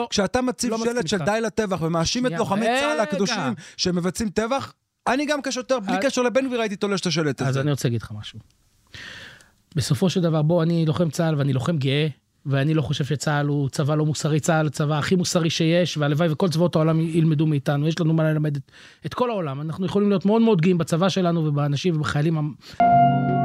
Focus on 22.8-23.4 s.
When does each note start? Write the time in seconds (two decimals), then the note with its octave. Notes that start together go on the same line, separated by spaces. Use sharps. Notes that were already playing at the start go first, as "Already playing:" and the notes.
Already playing: F#3 B3 F5
22.92 C#3
23.29 F#4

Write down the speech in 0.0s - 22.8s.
לא, כשאתה מציב לא שלט של. די לטבח ומאשים את לוחמי צה"ל. הקדושים שמבצעים טבח, אני גם כשוטר, בלי אז- קשר לבן גביר הייתי תולש את השלט אז הזה. אני רוצה להגיד לך משהו. בסופו של דבר בוא אני לוחם צה"ל ואני לוחם גאה ואני לא חושב שצה"ל הוא צבא לא מוסרי צה"ל הצבא הכי מוסרי שיש והלוואי וכל צבאות העולם ילמדו מאיתנו יש לנו מה ללמד את, את כל העולם אנחנו יכולים להיות מאוד מאוד גאים בצבא שלנו ובאנשים ובחיילים